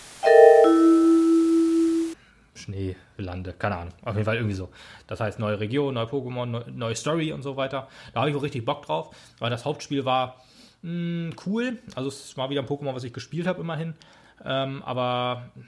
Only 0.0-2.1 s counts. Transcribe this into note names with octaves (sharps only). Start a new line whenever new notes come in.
A4 A#4 D#5 E5 G5
E4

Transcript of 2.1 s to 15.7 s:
Schneelande, keine Ahnung, auf jeden Fall irgendwie so. Das heißt, neue Region, neue Pokémon, neue Story und so weiter. Da habe ich auch richtig Bock drauf, weil das Hauptspiel war mh, hm, cool. Also es war wieder ein Pokémon, was ich gespielt habe immerhin. Ähm, aber